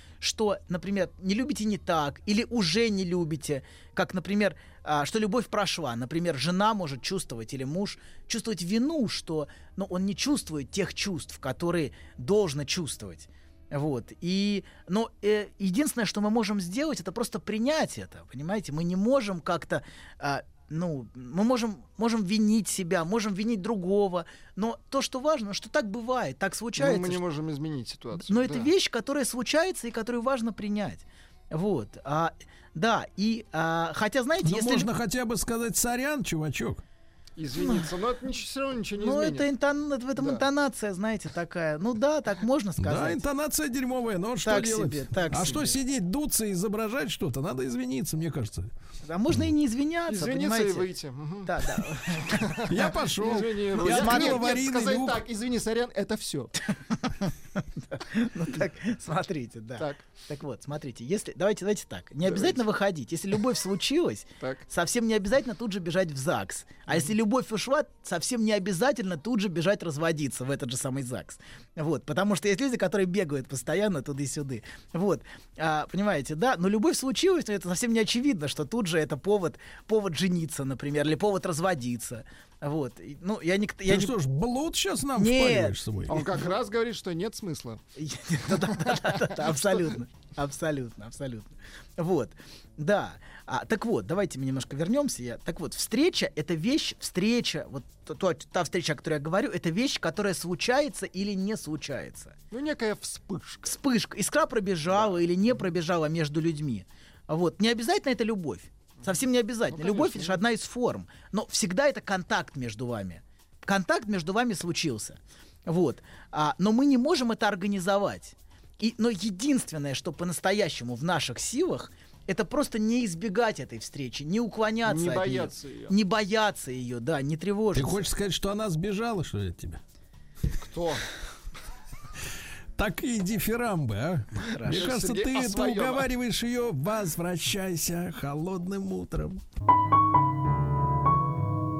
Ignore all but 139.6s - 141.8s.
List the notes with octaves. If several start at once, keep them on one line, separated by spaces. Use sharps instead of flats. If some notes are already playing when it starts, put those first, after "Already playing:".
Already playing: G#2 C#4
B5
G#1
C#6
C#3 B5
D2
E1
E3 C#6
G#2